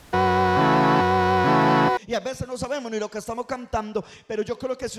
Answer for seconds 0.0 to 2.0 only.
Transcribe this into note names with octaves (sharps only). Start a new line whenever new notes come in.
F#2 F#4 B4
C#3 E3 A3
F#2
C#3 E3 A3